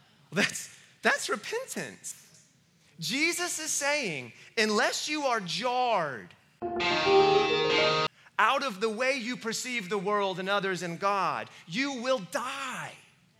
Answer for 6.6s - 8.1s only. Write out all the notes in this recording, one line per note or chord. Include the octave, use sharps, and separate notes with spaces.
F4
F4
F3
D#3 D#4
G4
G#4
G#4
A#4
C5
F3
D#3 D#5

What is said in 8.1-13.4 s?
out of the way you perceive the world and others and God, you will die